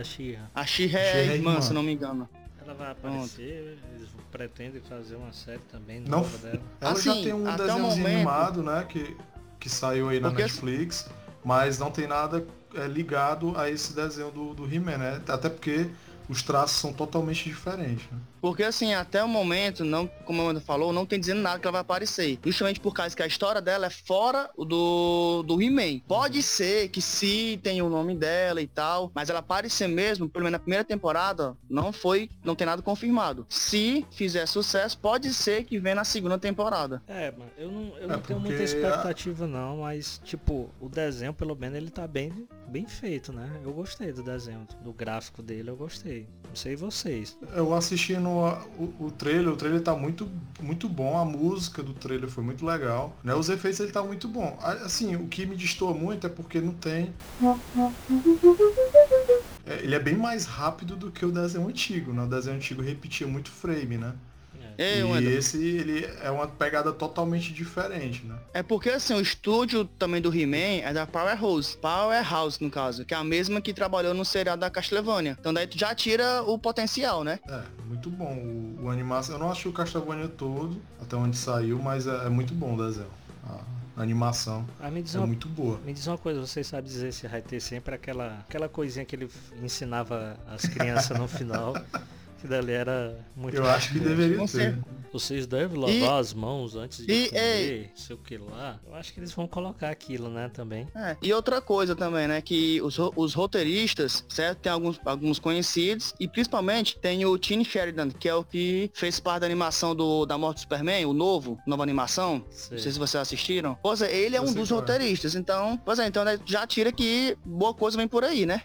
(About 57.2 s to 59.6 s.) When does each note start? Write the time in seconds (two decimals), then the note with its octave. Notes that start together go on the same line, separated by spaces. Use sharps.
57.40 B3
57.74 B3
58.09 C4
58.24 E4
58.42 F4
58.59 G#4
58.77 C5
58.94 D5
59.11 C5
59.28 B4